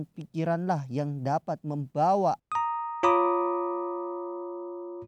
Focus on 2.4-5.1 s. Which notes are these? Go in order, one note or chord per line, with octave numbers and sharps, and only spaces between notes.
A#5 D#6
F4 C#5 A#5 B5 D6 D#6